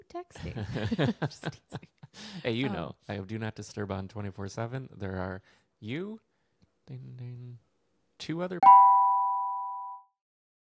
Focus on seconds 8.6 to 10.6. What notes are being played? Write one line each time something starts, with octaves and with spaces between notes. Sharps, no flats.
G5 B5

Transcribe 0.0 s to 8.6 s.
texting Just. Hey, you Um, know, I have Do Not Disturb on 24 7. There are you, ding, ding, two other